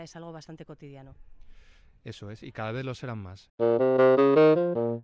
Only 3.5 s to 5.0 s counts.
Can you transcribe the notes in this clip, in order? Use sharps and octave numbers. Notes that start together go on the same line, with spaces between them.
A#2
C3
C3
C#3
D#3
F3
A#2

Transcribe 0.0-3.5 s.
es algo bastante cotidiano. Eso es, y cada vez lo serán más.